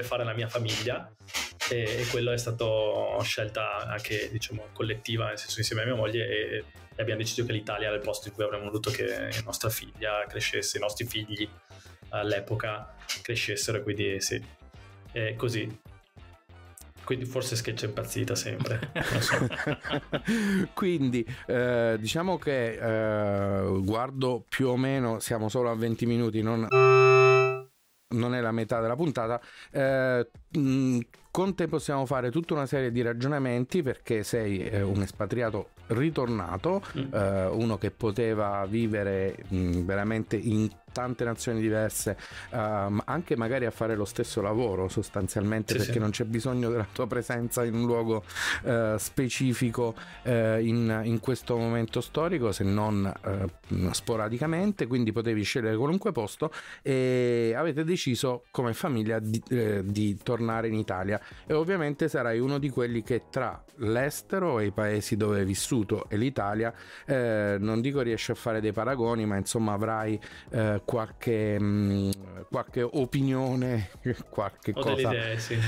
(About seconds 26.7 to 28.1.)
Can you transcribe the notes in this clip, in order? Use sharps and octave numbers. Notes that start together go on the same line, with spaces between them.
C3 G4 E6